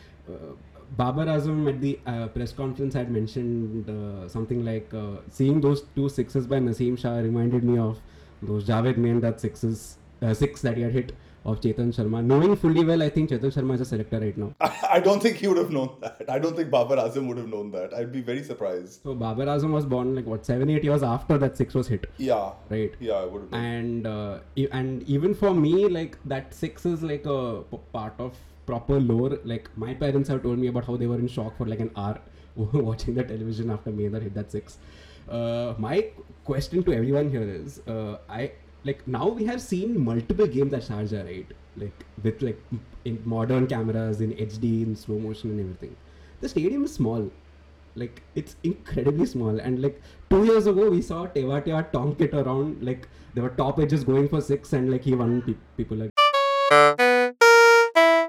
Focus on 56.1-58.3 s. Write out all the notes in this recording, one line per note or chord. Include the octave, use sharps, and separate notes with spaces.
D5
C#5
D3
B3
A#4
E4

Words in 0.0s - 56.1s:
uh, Babar Azam at the uh, press conference had mentioned uh, something like uh, seeing those two sixes by Naseem Shah reminded me of those Javed Miandad sixes uh, six that he had hit of Chetan Sharma. Knowing fully well, I think Chetan Sharma is a selector right now. I, don't think he would have known that. I don't think Babar Azam would have known that. I'd be very surprised. So Babar Azam was born like what seven eight years after that six was hit. Yeah. Right. Yeah, I would have and uh, and even for me like that six is like a p- part of proper lore like my parents have told me about how they were in shock for like an hour watching the television after Miandad hit that six uh, my question to everyone here is uh, I like now we have seen multiple games at Sharjah right like with like in modern cameras in HD in slow motion and everything the stadium is small Like it's incredibly small. And like two years ago, we saw Tewatia tonk it around. Like there were top edges going for six, and like he won pe- people a